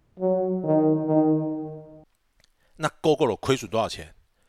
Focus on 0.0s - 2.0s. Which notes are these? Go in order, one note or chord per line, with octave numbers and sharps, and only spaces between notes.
F#3
D#3
D#3